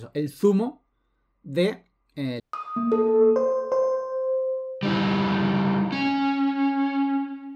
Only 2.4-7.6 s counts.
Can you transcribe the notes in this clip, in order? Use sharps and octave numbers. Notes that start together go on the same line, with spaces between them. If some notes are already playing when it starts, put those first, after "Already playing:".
D#6
A#3
A4
C5
C5
G3 D#4 E4
C#4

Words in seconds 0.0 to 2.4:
eso, el zumo de eh,